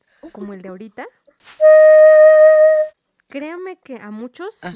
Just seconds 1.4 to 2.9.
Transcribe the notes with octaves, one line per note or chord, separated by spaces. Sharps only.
D#5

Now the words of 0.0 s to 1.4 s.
como el de ahorita,